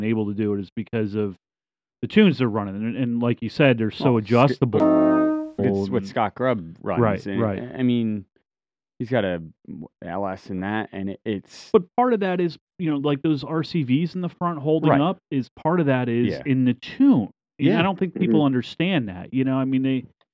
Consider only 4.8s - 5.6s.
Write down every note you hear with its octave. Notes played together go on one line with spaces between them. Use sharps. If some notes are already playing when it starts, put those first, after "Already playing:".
Already playing: A2 F#3 A3 C4 D#4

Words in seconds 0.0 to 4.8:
and able to do it is because of the tunes they're running, and, and like you said, they're so Well, adjustable.